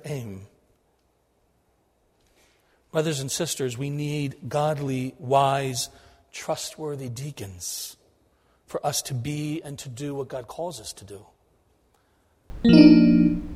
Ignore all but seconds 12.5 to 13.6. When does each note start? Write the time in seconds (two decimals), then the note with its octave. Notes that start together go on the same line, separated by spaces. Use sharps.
12.65 A#3
12.69 F3
12.73 D#4
12.77 D4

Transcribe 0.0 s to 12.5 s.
aim. Brothers and sisters, we need godly, wise, trustworthy deacons for us to be and to do what God calls us to do.